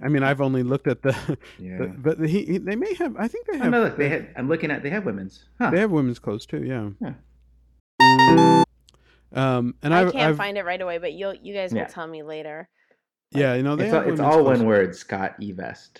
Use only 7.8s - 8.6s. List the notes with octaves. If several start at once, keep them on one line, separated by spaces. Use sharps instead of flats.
C3 A#5
A#5
E3 G3
A5